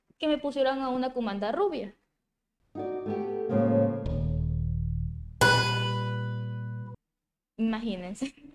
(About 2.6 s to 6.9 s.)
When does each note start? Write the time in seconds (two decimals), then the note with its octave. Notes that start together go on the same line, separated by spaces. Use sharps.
2.75 D#4 F#4 D5
3.06 A3 B3 G4
3.49 A2 C#3 F3 G#3 A#3
4.06 D#1
5.41 A#2 G3 B4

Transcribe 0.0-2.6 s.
Que me pusieron a una Kumanda rubia.